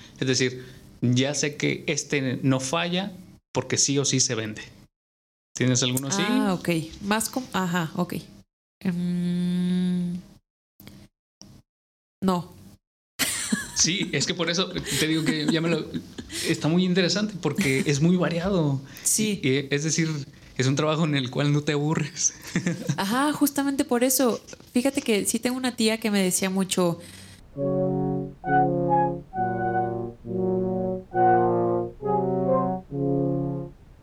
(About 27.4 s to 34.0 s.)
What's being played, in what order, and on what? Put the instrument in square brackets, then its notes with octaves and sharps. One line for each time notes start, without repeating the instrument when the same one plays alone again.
[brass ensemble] C#3 F#3 C#5
C#3 F3 F#5
G#5
A#2 F#3 F#5
A#2 F#3
A#2 F3 F#5
C3 F#3 G#4
C5
C#3 F3